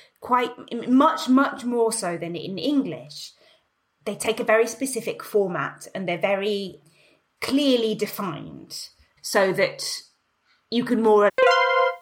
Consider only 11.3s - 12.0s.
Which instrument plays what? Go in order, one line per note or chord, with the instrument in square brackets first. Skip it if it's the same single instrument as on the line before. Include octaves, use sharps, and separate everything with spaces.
[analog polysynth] C5
B4
F5
C6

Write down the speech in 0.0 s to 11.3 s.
quite much, much more so than in English. They take a very specific format and they're very clearly defined so that you can more or